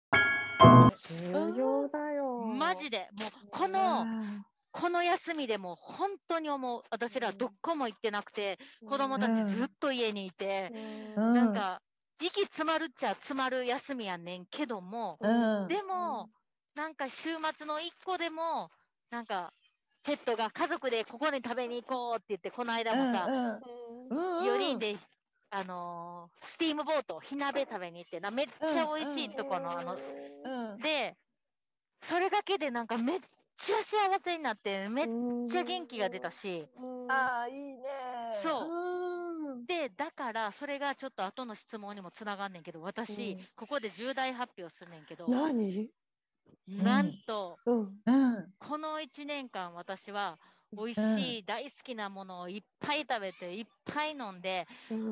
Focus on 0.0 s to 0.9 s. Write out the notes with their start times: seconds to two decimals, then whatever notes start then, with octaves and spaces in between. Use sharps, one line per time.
0.13 F6 G#6 C#7 G7
0.60 F1 B2 E5 C6 G7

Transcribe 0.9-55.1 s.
は重要だよ。マジで、もう、この、この休みでも本当に思う。私らどこも行ってなくて、子供たちずっと家にいて、うん。なんか、息詰まるっちゃ詰まる休みやねんけども、うん。でも、なんか週末の一個でも、なんか、チェットが家族でここに食べに行こうって言って、この間もさ、うんうん。4人で、あのースティームボート、火鍋食べに行ってな、めっちゃ美味しいとこの、あの、うん。で、それだけでなんかめっちゃ幸せになって、めっちゃ元気が出たし、ああいいね。そう。うん。で、だから、それがちょっと後の質問にもつながんねんけど、私、うん。ここで重大発表すんねんけど、何？なんと、うん。うん。この1年間、私は 美味しい、大好きなものをいっぱい食べて、いっぱい飲んで、うん。